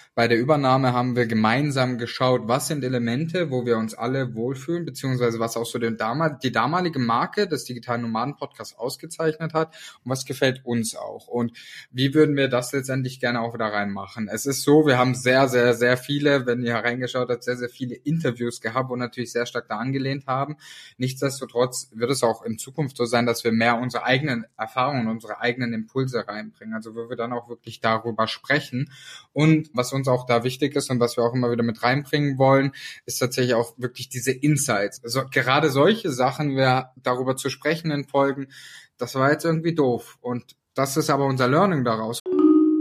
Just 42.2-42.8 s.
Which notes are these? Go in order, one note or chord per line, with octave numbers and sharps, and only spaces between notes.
F#4
D4
D#4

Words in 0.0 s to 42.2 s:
bei der Übernahme haben wir gemeinsam geschaut, was sind Elemente, wo wir uns alle wohlfühlen, beziehungsweise was auch so den damal die damalige Marke des digitalen Nomaden Podcasts ausgezeichnet hat und was gefällt uns auch. Und wie würden wir das letztendlich gerne auch wieder reinmachen? Es ist so, wir haben sehr, sehr, sehr viele, wenn ihr reingeschaut habt, sehr, sehr viele Interviews gehabt und natürlich sehr stark da angelehnt haben. Nichtsdestotrotz wird es auch in Zukunft so sein, dass wir mehr unsere eigenen Erfahrungen, unsere eigenen Impulse reinbringen. Also wo wir dann auch wirklich darüber sprechen. Und was uns auch da wichtig ist und was wir auch immer wieder mit reinbringen wollen, ist tatsächlich auch wirklich diese Insights. Also gerade solche Sachen, wer darüber zu sprechen in Folgen, das war jetzt irgendwie doof. Und das ist aber unser Learning daraus.